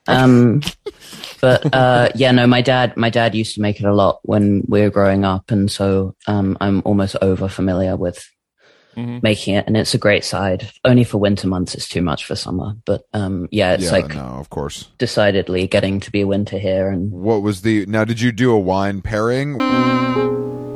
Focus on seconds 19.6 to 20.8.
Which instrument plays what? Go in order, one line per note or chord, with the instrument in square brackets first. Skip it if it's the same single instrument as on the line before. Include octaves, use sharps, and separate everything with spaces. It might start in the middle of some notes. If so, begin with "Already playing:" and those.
Already playing: [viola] C4 [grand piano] D4
[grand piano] B2
G#4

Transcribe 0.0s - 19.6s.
um, but uh, yeah, no, my dad, my dad used to make it a lot when we were growing up, and so um, I'm almost over familiar with Mhm. making it, and it's a great side. Only for winter months, it's too much for summer. But um, yeah, it's yeah, like no, of course. decidedly getting to be winter here, and What was the now? Did you do a wine pairing?